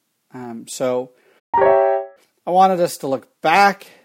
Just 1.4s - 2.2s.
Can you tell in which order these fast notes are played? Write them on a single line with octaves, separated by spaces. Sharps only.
A#5 G4 C#5 E5 G5